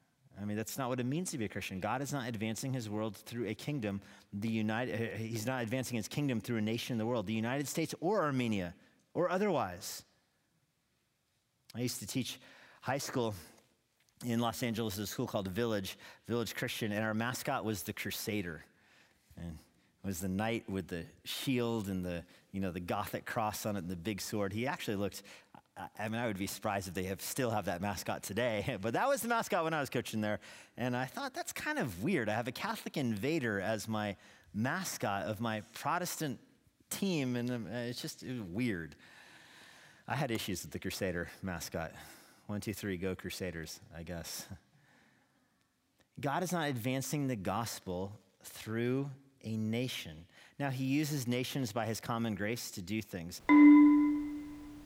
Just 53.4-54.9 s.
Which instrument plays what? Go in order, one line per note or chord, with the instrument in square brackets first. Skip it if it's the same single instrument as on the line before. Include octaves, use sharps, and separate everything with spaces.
[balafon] D4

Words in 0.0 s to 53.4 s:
I mean, that's not what it means to be a Christian. God is not advancing his world through a kingdom. The United, uh, he's not advancing his kingdom through a nation in the world, the United States or Armenia or otherwise. I used to teach high school in Los Angeles at a school called Village, Village Christian, and our mascot was the Crusader. And it was the knight with the shield and the, you know, the Gothic cross on it and the big sword. He actually looked, I mean, I would be surprised if they have, still have that mascot today, but that was the mascot when I was coaching there. And I thought, that's kind of weird. I have a Catholic invader as my mascot of my Protestant team, and um, it's just it weird. I had issues with the Crusader mascot. One, two, three, go Crusaders, I guess. God is not advancing the gospel through a nation. Now, he uses nations by his common grace to do things.